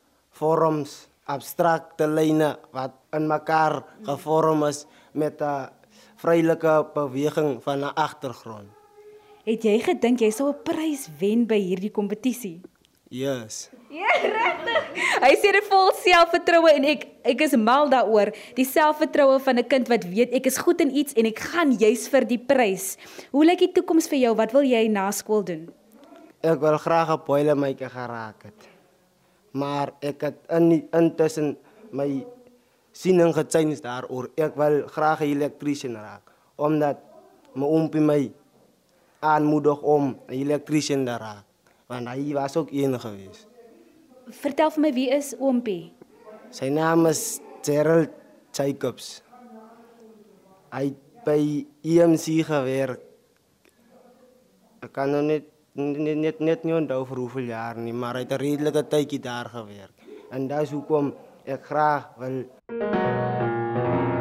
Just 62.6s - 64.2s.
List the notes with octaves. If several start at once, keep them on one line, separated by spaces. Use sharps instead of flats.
A#3
G#3
F#3
B2
A#2
B2
F2
F#2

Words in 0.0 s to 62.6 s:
vorms, abstrakte lyne wat in mekaar gevorm is met 'n vrylike beweging van 'n agtergrond. Het jy gedink jy sou 'n prys wen by hierdie kompetisie? Yes. Ja, regtig. Hy sê dit vol selfvertroue en ek ek is mal daaroor. Die selfvertroue van 'n kind wat weet ek is goed in iets en ek gaan juis vir die prys. Hoe lyk die toekoms vir jou? Wat wil jy na skool doen? Ek wil graag 'n boilermaker geraak het. Maar ek het in intussen my siening gechange daaroor. Ek wil graag 'n elektriesien raak omdat my oompie my aanmoedig om 'n elektriesien te raak. Want hy was ook een gewees. Vertel vir my wie is oompie? Sy naam is Gerald Jacobs. Hy het by EMC gewerk. Ek kan nou net net net net nie onthou vir hoeveel jaar nie, maar hy het 'n redelike tydjie daar gewerk. En dis hoekom ek graag wil